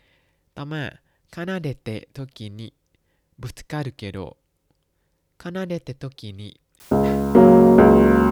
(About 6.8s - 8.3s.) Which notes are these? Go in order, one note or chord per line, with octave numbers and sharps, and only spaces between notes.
C#2
C#3 F#3 A#3
C#2